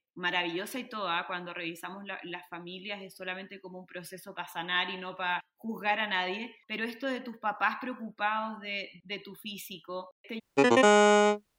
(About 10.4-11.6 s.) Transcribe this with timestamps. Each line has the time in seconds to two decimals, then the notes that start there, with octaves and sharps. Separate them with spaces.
10.58 C#3
10.64 B3
10.70 A#2
10.77 C4
10.83 G#3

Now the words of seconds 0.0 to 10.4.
Maravillosa y toda, cuando revisamos las familias es solamente como un proceso para sanar y no para juzgar a nadie, pero esto de tus papás preocupados de, tu físico, te